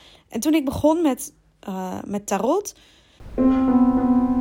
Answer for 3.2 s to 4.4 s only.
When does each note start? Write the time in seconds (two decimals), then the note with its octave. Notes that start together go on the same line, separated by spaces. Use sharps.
3.38 C4
3.68 B3
3.97 B3